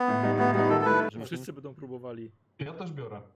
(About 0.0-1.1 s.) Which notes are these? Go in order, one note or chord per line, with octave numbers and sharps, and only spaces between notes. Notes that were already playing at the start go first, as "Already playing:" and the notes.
Already playing: B3
A2
G3 D#4
A2 B3
G3 B3 D#4
D#3 A4
A4
A3 E4 B4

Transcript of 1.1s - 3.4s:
że Mhm. wszyscy będą próbowali. Ja też biorę.